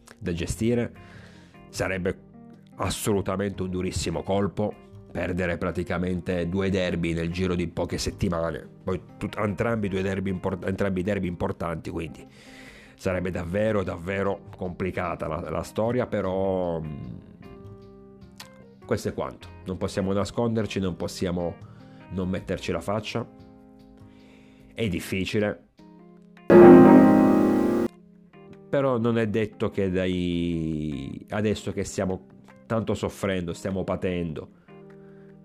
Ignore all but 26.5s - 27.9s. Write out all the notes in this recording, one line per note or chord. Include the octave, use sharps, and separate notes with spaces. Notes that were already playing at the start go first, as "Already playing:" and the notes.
Already playing: A#2 F3 G#3 A#3 C#4
C4 D#4
C4 D#4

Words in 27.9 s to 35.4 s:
però non è detto che dai adesso che stiamo tanto soffrendo, stiamo patendo,